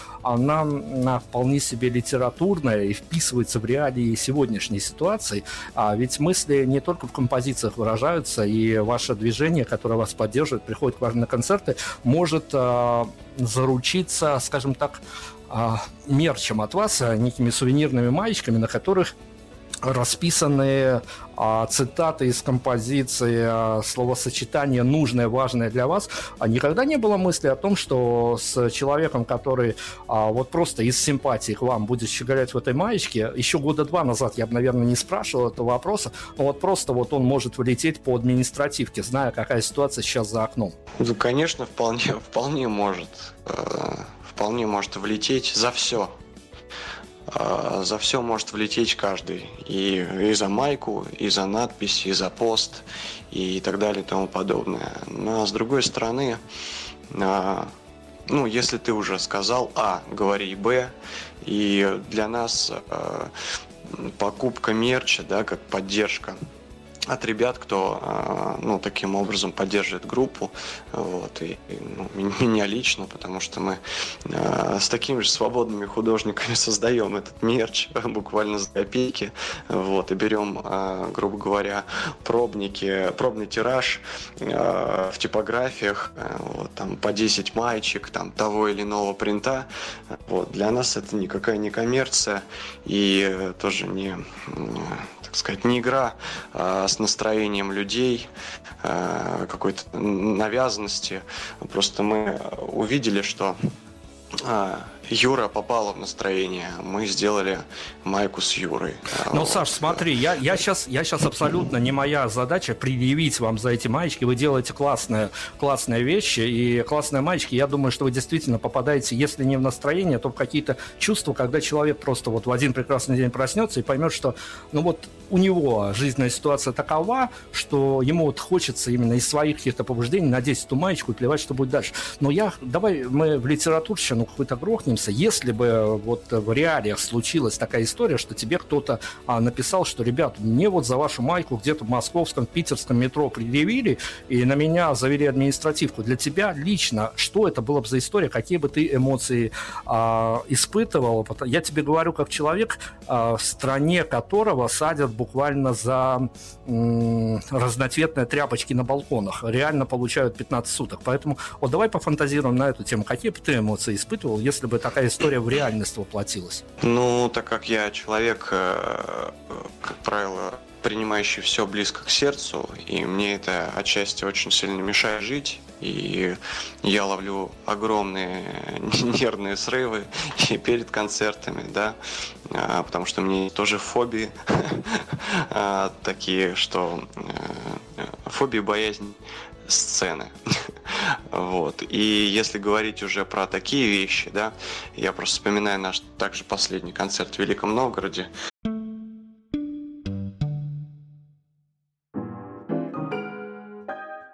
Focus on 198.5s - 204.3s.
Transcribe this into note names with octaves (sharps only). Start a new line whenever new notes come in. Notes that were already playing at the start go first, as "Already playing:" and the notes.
A3
D4
G2
D3
E2 G2 A#2
E3 G#3 C4 D4 F4
C2 D#3 C#4 D#6
G#3 B4 F#5 F6 D7 F7
D#5 G5 D#6 G6 G#6